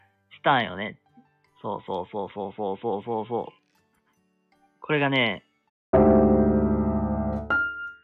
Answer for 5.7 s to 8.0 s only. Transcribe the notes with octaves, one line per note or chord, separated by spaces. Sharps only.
D2 G#2 G4 C5 E5
F6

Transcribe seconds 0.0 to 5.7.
したんよね。そうそうそうそうそうそうそうそう。これがね、